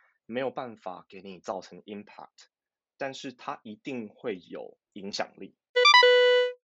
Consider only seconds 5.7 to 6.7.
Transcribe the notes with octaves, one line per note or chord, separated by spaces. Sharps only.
B4
D6
B5
B4